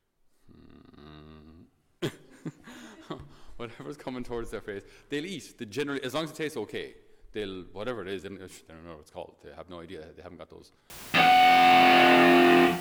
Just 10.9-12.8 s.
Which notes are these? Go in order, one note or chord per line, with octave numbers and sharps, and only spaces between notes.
F2 F#5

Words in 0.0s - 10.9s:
hmm, whatever's coming towards their face, they'll eat. The generally, as long as it tastes okay, they'll whatever it is. They don't know what it's called. They have no idea. They haven't got those